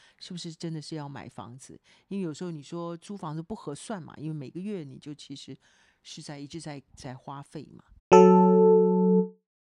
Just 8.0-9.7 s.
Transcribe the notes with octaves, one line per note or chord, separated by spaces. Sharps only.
F#3 A4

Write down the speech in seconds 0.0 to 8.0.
是不是真的是要买房子？因为有时候你说租房子不合算嘛，因为每个月你就其实是在一直在在花费嘛。